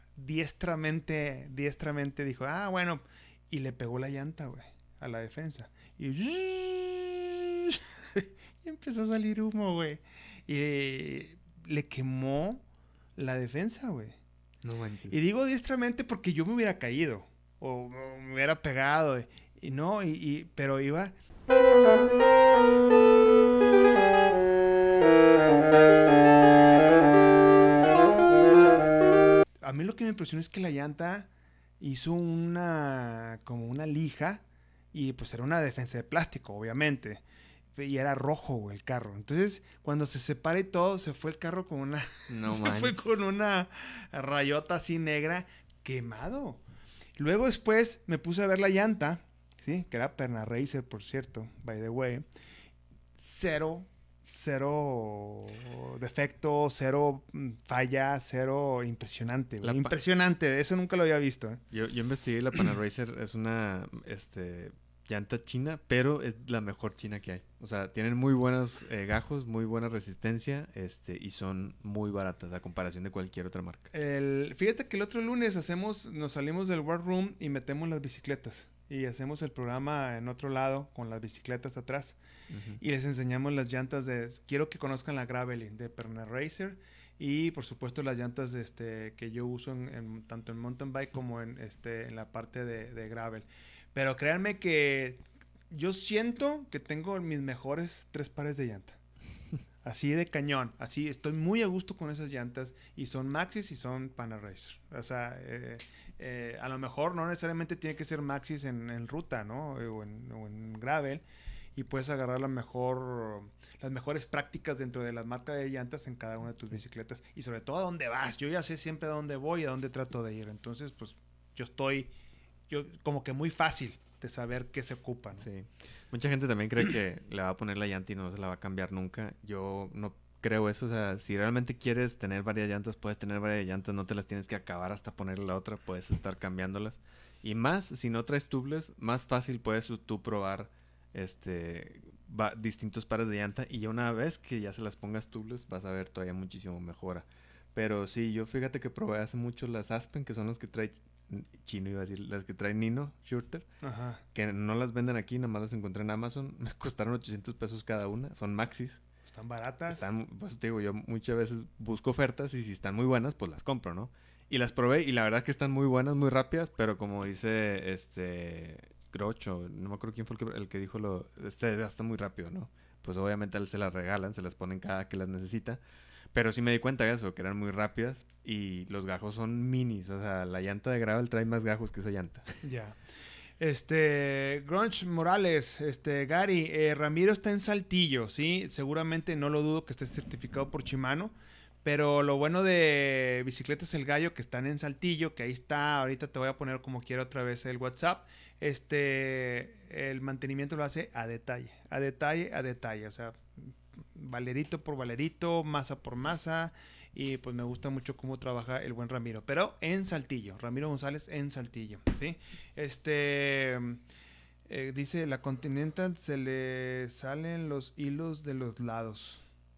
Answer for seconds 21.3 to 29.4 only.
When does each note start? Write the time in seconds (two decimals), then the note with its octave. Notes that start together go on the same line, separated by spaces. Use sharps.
21.49 C4 B4
21.61 C4
21.73 B3
21.85 A3
21.96 B3
22.08 B3
22.20 C4 A#4
22.55 B3
22.90 B3 A4
23.25 B3
23.61 G#4
23.72 G4
23.84 G#4
23.96 G3 G#4
24.13 G#4
24.31 F#3
25.01 E3 A#4
25.36 D#3
25.48 D3
25.60 D#3
25.72 D#3 A#4
25.89 G#4
26.07 D3 G#4
26.25 A4
26.42 G#4
26.78 D#3
26.89 E3
27.01 D3
27.13 G4
27.83 D#3 F#4
27.95 E3 F4
28.06 G#3
28.18 F4
28.30 D#3
28.42 E3
28.53 F3
28.65 E3
28.78 D#3
29.01 F#4
29.12 G4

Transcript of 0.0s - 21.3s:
diestramente, diestramente dijo, ah, bueno, y le pegó la llanta, güey, a la defensa. Y, y empezó a salir humo, güey. Y le quemó la defensa, güey. No manches. Y digo diestramente porque yo me hubiera caído o, o me hubiera pegado. eh, Y no, y, y- pero iba.